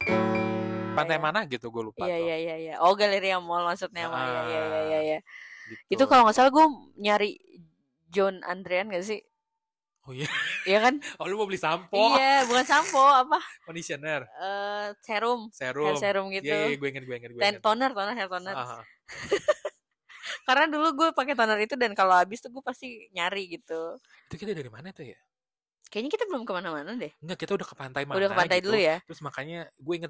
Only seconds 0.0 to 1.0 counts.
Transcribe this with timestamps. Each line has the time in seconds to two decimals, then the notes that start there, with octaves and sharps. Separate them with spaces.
0.01 D7
0.07 A2 F#3 A3 C#7
0.35 D7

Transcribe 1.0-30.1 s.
pantai iya. mana gitu gue lupa iya iya iya iya. Oh galeri yang mall maksudnya mah iya iya iya iya iya. Gitu. itu kalau nggak salah gue nyari John Andrean gak sih? Oh iya. Iya kan? Oh lu mau beli sampo? Iya bukan sampo apa? Conditioner. Eh serum. Serum. Hair serum gitu. Iya iya gue inget gue inget gue inget toner toner hair toner. Ah, ah. karena dulu gue pakai toner itu dan kalau habis tuh gue pasti nyari gitu itu kita dari mana tuh ya kayaknya kita belum ke mana-mana deh Enggak, kita udah ke pantai mana udah ke pantai gitu. dulu ya Terus makanya gue inget